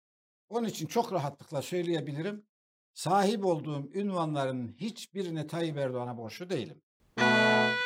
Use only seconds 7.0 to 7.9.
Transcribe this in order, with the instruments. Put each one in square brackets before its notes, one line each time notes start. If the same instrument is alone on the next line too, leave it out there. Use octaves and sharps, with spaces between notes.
[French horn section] B2 A3 [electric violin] B4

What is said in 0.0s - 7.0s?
Onun için çok rahatlıkla söyleyebilirim. Sahip olduğum ünvanların hiçbirine Tayyip Erdoğan'a borçlu değilim.